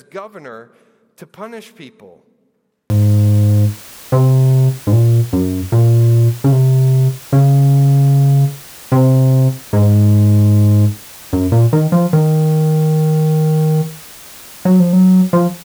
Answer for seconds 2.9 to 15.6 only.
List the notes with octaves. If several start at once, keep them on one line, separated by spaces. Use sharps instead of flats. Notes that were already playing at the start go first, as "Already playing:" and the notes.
Already playing: G#2
C3
G#2
A#2
F#2
A#2
C#3
C3
C#3
C3
G#2
F#2
A#2
D#3
F3
D#3
F#3
F3
F#3
F3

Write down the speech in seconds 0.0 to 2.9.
governor to punish people.